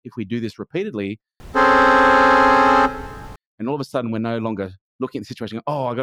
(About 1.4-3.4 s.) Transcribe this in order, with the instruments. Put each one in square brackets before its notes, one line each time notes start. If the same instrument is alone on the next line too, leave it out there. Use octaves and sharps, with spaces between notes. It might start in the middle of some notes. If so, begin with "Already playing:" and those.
[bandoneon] C4 C#4 G#4 A4 C5